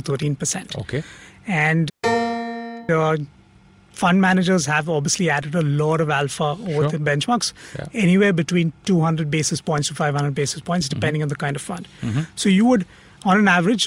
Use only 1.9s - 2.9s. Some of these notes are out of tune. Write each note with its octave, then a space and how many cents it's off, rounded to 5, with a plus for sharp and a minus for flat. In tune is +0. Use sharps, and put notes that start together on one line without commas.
A#3 +0 A#4 -40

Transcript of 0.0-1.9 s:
13%. okay And